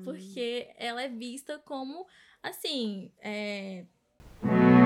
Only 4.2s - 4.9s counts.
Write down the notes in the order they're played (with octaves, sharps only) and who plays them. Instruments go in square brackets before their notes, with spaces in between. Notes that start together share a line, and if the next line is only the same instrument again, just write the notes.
[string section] B2 F#3 A3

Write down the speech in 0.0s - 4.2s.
porque ela é vista como assim, é...